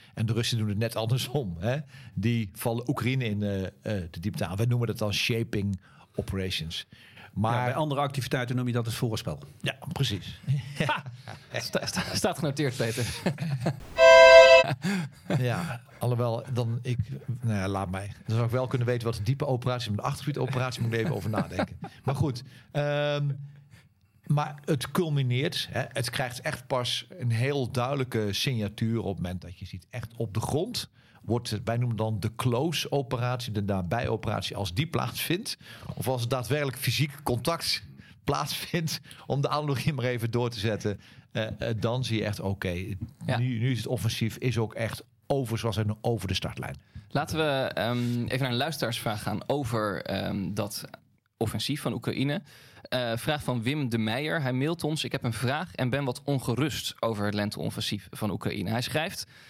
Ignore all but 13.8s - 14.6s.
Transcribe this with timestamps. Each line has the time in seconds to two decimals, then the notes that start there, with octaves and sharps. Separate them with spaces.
13.98 C5 E5 B5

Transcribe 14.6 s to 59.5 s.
ja, alhoewel dan ik, nou ja, laat mij. Dan zou ik wel kunnen weten wat de diepe operatie, maar de achtergebied operatie moet ik even over nadenken. Maar goed. Um, maar het culmineert. Hè, het krijgt echt pas een heel duidelijke signatuur op het moment dat je ziet echt op de grond. Wordt het, wij noemen dan de close operatie, de nabij operatie, als die plaatsvindt. Of als het daadwerkelijk fysiek contact plaatsvindt, om de analogie maar even door te zetten. Uh, uh, dan zie je echt, oké, ja. nu, nu is het offensief, is ook echt over, zoals hij over de startlijn. Laten we um, even naar een luisteraarsvraag gaan over um, dat offensief van Oekraïne. Uh, vraag van Wim de Meijer. Hij mailt ons: Ik heb een vraag en ben wat ongerust over het lenteoffensief van Oekraïne. Hij schrijft.